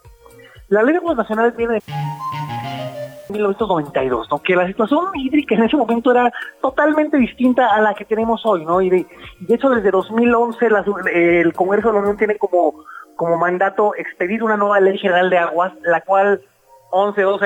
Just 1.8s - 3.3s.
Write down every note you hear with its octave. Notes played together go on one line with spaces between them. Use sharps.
D3 G#5
A#5
C6
D3 A#5
A#2 G#5
C3 F5
D#5
D5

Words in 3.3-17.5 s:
1992, ¿no? que la situación hídrica en ese momento era totalmente distinta a la que tenemos hoy, ¿no? Y de, hecho desde 2011 el Congreso de la Unión tiene como, como mandato expedir una nueva ley general de aguas, la cual 11, 12